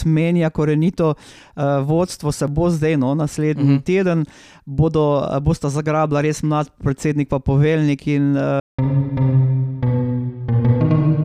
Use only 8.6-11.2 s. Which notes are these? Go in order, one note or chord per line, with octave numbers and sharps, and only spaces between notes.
C3
C#3
C3
B2
A#2
B2
D#3
D#3
D3
D#3